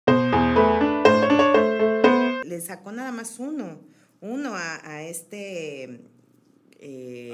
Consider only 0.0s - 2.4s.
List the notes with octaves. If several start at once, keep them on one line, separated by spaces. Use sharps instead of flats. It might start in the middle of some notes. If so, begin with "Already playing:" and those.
B2 C5
E2
A3 B4
D4
A2 C5
C#5
D4
C#5
A3 C5
A3
B3 C5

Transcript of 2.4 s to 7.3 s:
le sacó nada más uno, uno a, a este eh,